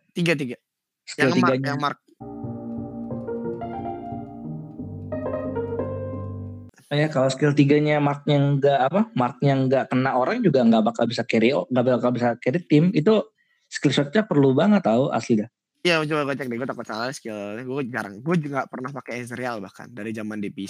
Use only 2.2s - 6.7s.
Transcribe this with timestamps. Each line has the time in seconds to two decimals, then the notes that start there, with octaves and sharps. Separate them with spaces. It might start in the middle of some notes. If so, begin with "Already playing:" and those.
Already playing: A#1
2.43 A#2
2.77 A#1
3.11 A#2 C5
3.27 A#4
3.44 F3 A#4
3.61 F5
3.73 A#1 G5
3.85 F5
4.11 A#1
4.44 D#3
4.79 G1
5.12 F2 D#5
5.26 C5
5.33 D#5
5.45 G1
5.55 A#4
5.71 A#4
5.79 G1 C5
6.12 G1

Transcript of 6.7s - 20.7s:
Ya kalau skill tiganya marknya nggak apa, marknya nggak kena orang juga nggak bakal bisa carry, nggak bakal bisa carry tim itu skill shotnya perlu banget tahu asli dah. Iya, coba gue cek deh. Gue takut salah skill. Gue jarang. Gue juga pernah pakai Ezreal bahkan dari zaman DPC.